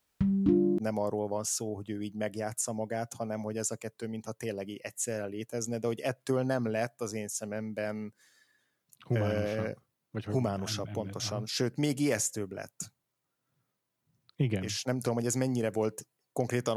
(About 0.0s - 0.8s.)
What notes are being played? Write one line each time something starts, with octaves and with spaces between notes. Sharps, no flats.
G3
D4 F4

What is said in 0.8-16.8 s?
nem arról van szó, hogy ő így megjátsza magát, hanem hogy ez a kettő mintha tényleg így egyszerre létezne, de hogy ettől nem lett az én szememben humánusabb, vagy humánusabb nem, pontosan, nem, sőt, még ijesztőbb lett. Igen. És nem tudom, hogy ez mennyire volt konkrétan